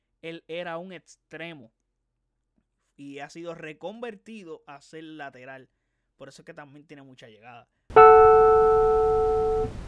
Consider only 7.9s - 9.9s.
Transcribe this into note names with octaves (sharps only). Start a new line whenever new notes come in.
A4 F#5 E6